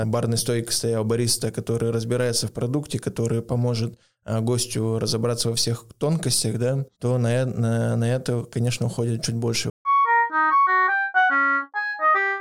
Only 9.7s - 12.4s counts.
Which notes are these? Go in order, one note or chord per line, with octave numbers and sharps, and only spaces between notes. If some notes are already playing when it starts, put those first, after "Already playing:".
C#6
A#4
D#4
C#6
F#4
G5
F#5
C#4
G#5
D#5
G4